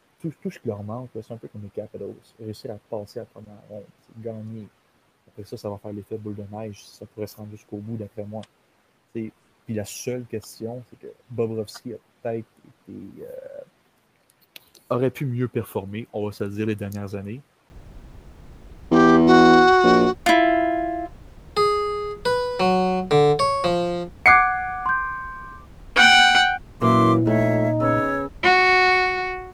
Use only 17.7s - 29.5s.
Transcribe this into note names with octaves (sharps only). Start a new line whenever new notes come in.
E2 G4
F#4
A#1
E4 F4
G#4
B4
F#3
D3
C#5
F3
F#5 D6 F#6 G#6 C7 C#7
C6 G6
F#5 G5
F#2 A#2 E3 F#3 A#3 E5 C6 D6
F2 A3 D#4 C#5 E5
C#3 B3 C#4 C#5 E6
F#4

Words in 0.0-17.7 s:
Tout, tout, ce qui leur manque, c'est un peu comme les Capitals. Réussir à passer à la première ronde, gagner. Après ça, ça va faire l'effet boule de neige. Ça pourrait se rendre jusqu'au bout, d'après moi. Puis la seule question, c'est que Bobrovski a peut-être été. Euh, aurait pu mieux performer, on va se dire, les dernières années.